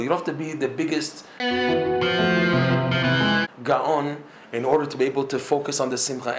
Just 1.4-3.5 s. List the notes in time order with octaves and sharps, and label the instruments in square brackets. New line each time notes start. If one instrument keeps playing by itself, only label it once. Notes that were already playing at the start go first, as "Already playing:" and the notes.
Already playing: [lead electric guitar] B3
[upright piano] F#4
E3
F#4
[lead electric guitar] F3 [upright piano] F#4
[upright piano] A3
E3
C3
C3
[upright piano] C3 [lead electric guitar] F3
[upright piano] C3 [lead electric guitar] E3
[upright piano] G#3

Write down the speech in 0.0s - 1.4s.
You don't have to be the biggest